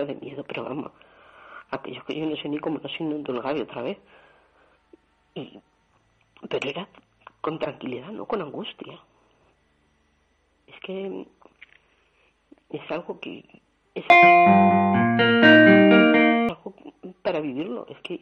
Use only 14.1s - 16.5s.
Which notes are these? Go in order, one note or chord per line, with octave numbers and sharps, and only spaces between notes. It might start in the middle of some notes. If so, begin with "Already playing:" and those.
Already playing: F4
F3
G2
G2
A#2
A#3
A#2 D#4
G3
A#3
A#3